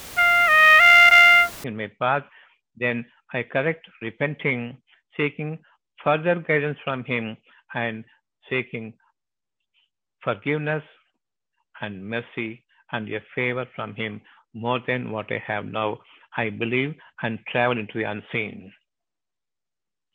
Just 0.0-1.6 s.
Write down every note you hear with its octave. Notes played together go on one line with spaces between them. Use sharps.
F5
D#5
F5
F5